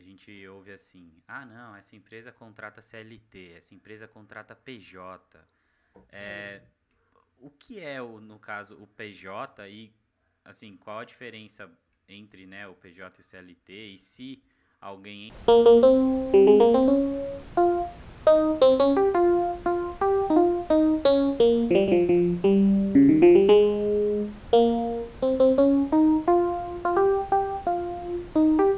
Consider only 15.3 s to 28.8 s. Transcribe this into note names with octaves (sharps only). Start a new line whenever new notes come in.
A#3
A#3
C4
G3
G#3
A#3
C4
C#4
F4
D#4
C4
C#4
G4
F4
F4
G4
D#4
F4
D#4
C#4
A#3
F3
G3
G3
F3
F3
G3
C#3
D#3
F3
G3
G#3
A#3
C4
C4
C#4
D#4
F4
F4
G4
G4
F4
D#4
G4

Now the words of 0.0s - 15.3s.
gente ouve assim: ah, não, essa empresa contrata CLT, essa empresa contrata PJ. É, o que é, o, no caso, o PJ e, assim, qual a diferença entre né, o PJ e o CLT? E se alguém